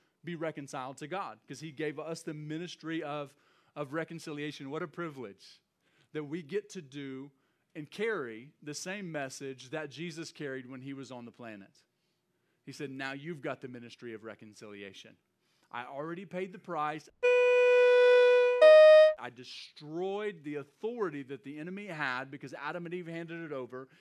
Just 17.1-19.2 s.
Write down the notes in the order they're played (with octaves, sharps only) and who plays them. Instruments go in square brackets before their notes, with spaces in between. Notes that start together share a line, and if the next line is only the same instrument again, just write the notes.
[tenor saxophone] B4
[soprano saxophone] D#5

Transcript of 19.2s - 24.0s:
I destroyed the authority that the enemy had because Adam and Eve handed it over.